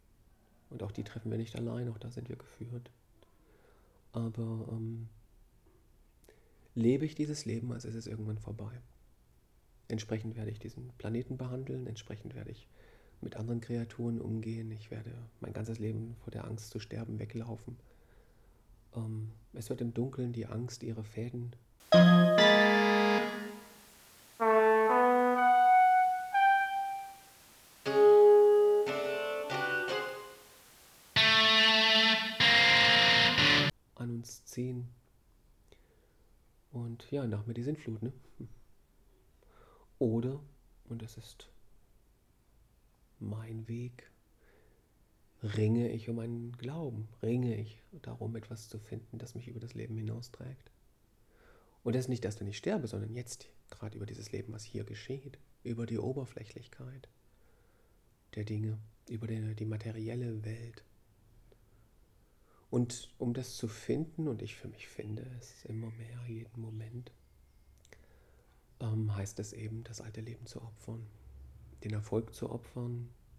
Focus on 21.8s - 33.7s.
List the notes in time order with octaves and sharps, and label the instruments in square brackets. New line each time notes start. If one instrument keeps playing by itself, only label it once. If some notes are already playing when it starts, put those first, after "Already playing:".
[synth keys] F3 G#6 [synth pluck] D#5
[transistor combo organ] G#3 A#3 [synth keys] B5 A6 B6
[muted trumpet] A3
B3
F#5
G5
[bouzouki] G#3 C#4 G#4
A3 C4 D4
D4 F#4 G4 B4
G#4 B4 C5 F#5
[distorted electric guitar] A3
A#3 C4
D3 F#3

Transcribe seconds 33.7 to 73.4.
an uns ziehen. Und ja, nach mir die Sintflut. Ne? Oder, und das ist mein Weg, ringe ich um einen Glauben, ringe ich darum, etwas zu finden, das mich über das Leben hinausträgt. Und das ist nicht erst, wenn ich sterbe, sondern jetzt, gerade über dieses Leben, was hier geschieht, über die Oberflächlichkeit der Dinge, über die, die materielle Welt. Und um das zu finden, und ich für mich finde es immer mehr, jeden Moment, ähm, heißt es eben, das alte Leben zu opfern, den Erfolg zu opfern.